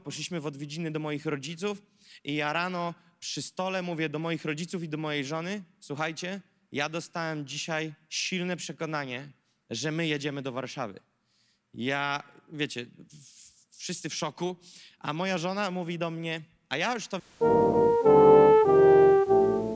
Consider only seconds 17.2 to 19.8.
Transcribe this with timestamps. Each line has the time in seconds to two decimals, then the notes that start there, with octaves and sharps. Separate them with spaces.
17.41 A1 G2 D#3 A#3 A#4
17.72 A#4
18.03 D#2 D3 G3 C4 A4
18.64 F2 C3 D#3 G4
19.26 A#1 A2 A3 G4